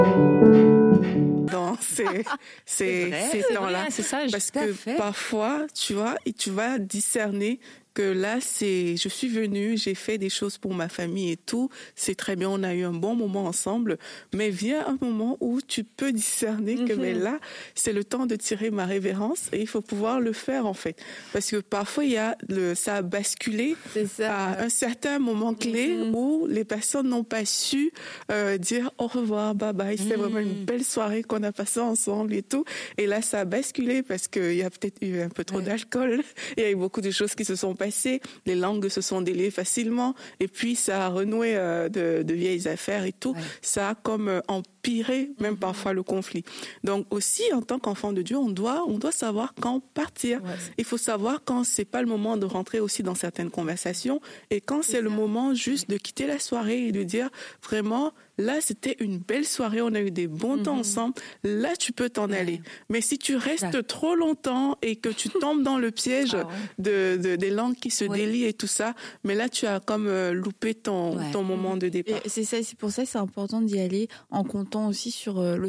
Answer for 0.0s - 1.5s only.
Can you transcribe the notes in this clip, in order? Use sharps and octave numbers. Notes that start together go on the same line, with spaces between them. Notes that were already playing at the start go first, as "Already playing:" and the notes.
Already playing: F#3 G3 B4
D3
A3
D3
F#3
D3